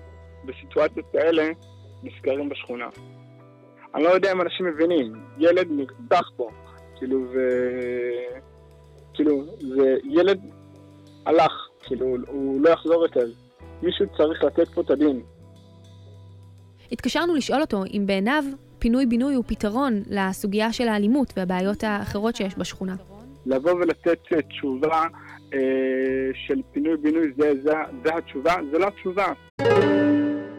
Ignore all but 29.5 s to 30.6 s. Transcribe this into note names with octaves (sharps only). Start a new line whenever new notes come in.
C#4
A#3
G#4
G3
D4